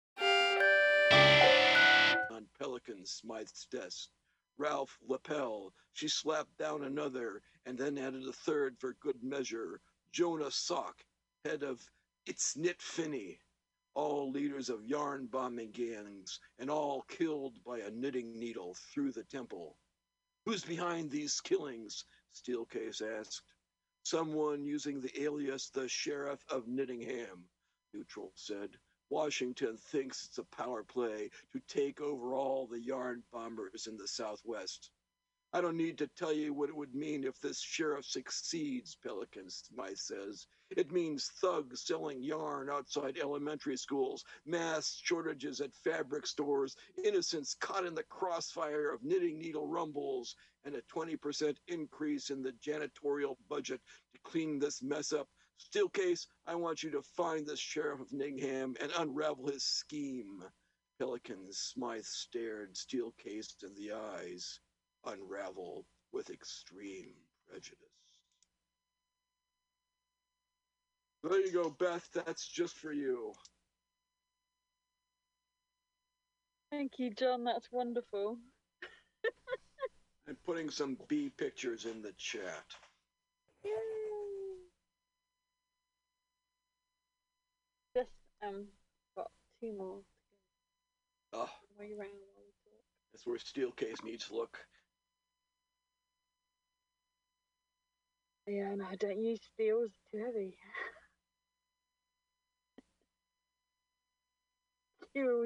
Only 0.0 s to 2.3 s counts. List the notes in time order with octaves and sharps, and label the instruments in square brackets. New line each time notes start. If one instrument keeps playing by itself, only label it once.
[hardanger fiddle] G4 F5
[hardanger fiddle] D5 [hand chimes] G6
[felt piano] C#2 G5 D6 [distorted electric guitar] D4 E4
[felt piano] C5 C#5 F#5
[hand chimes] F#6